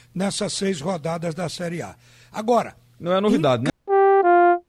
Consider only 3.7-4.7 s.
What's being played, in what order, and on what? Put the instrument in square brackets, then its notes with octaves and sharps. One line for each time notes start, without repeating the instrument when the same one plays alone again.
[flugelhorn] G4
F4